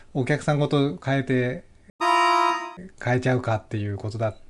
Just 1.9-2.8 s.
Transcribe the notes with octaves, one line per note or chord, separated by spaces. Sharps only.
E4 F4 A#5 D#6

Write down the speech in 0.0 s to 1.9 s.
お客さんごと変えて、